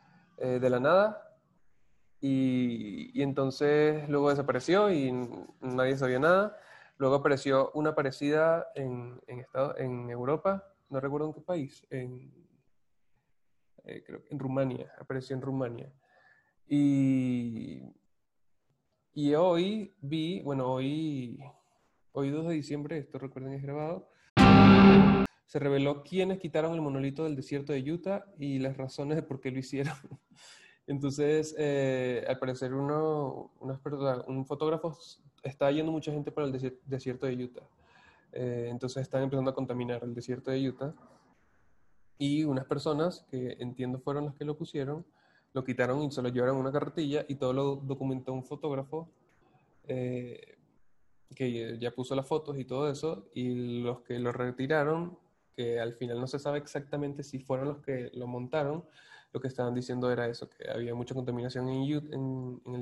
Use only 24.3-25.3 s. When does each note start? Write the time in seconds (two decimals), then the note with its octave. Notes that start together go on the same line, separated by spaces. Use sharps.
24.38 G#1 D#2 G3 C4 G4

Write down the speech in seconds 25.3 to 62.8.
se reveló quiénes quitaron el monolito del desierto de Utah y las razones de por qué lo hicieron. Entonces, eh, al parecer, uno, un fotógrafo está yendo mucha gente para el desier- desierto de Utah. Eh, entonces están empezando a contaminar el desierto de Utah. Y unas personas, que entiendo fueron las que lo pusieron, lo quitaron y se lo llevaron una carretilla y todo lo documentó un fotógrafo eh, que ya puso las fotos y todo eso. Y los que lo retiraron, que al final no se sabe exactamente si fueron los que lo montaron, lo que estaban diciendo era eso, que había mucha contaminación en, Ut- en, en el